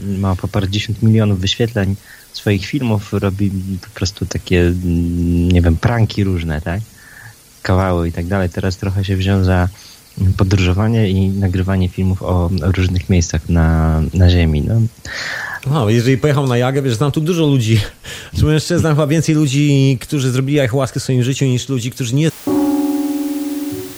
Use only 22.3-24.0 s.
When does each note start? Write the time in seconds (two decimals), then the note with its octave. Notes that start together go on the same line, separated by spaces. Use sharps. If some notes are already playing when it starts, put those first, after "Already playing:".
22.47 C#4 D4 F#4